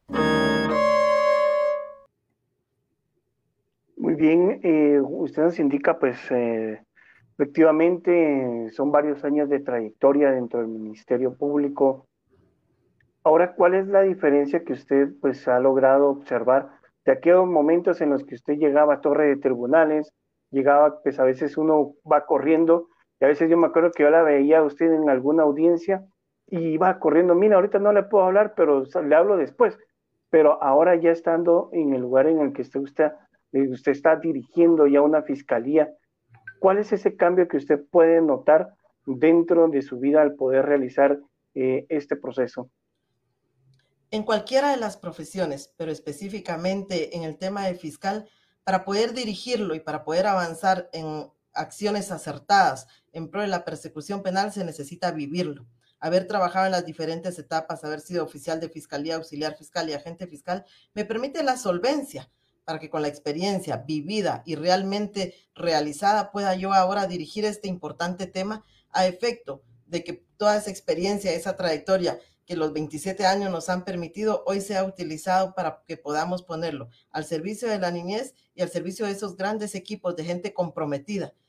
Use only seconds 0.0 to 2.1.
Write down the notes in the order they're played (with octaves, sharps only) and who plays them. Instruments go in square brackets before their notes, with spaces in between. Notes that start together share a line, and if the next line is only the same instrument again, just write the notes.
[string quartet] D2 D#3 G#6 [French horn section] A2 G3 C#4
[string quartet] C#5 C6 [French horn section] D5